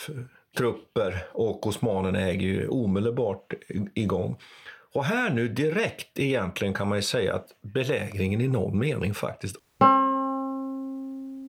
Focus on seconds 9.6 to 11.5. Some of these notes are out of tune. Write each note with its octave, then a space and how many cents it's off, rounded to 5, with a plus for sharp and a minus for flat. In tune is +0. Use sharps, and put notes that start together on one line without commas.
C4 +40